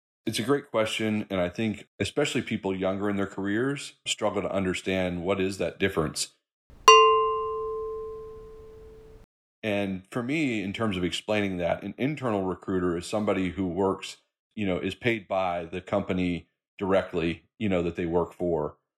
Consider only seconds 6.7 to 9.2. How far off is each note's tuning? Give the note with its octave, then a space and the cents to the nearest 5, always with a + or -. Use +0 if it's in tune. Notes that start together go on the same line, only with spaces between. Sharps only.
A4 +0 C6 +0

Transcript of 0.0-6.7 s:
It's a great question and I think especially people younger in their careers struggle to understand what is that difference.